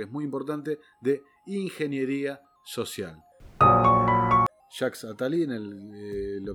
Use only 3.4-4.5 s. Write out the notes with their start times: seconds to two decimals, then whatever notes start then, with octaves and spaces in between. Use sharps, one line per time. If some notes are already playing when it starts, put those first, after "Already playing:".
3.61 A#1 A#2 F#3 D#6
3.84 C#6
4.08 B5
4.31 C#6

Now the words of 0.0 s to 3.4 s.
es muy importante, de ingeniería social.